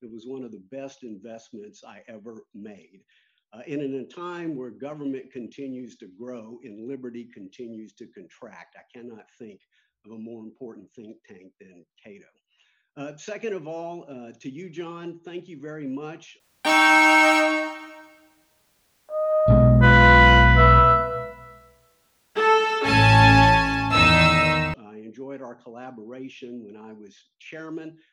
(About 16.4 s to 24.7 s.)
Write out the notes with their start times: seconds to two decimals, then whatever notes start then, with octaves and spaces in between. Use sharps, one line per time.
16.65 D#4 G5 C#6 E6
19.11 D#5
19.48 B1 B2 G#3
19.83 F4 B4
20.57 B4 E5
22.35 A4
22.84 A1 C#4 G#5 A5
23.93 E2 D#3 D#4 E6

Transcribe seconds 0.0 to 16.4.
It was one of the best investments I ever made. Uh, and in a time where government continues to grow and liberty continues to contract, I cannot think of a more important think tank than Cato. Uh, second of all, uh, to you, John, thank you very much.